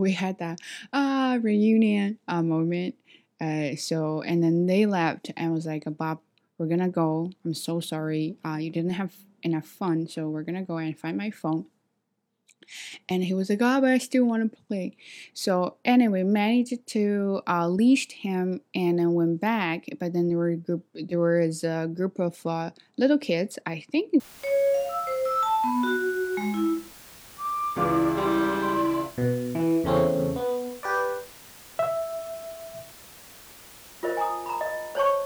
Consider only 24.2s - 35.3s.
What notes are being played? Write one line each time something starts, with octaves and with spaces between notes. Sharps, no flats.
C#5
F5
E6
C5
E6
A5
B3
F#4
G#3
E4
D6
C#2 E3 E4 F4 D5
G3 C6
B2
E3
E2 C#3 A3 C4 C#4
B3
G4 B4 D5
E5
F4 A#4 C5 D#5
G#5 A#5 D#6
A#5 B5
D#5
C5 C#5 A5 C#6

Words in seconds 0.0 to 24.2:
we had that uh, reunion uh, moment. Uh, so, and then they left, and I was like, Bob, we're gonna go. I'm so sorry. Uh, you didn't have enough fun, so we're gonna go and find my phone. And he was like, oh, but I still want to play. So anyway, managed to uh, leashed him and then went back. But then there were a group, there was a group of uh, little kids. I think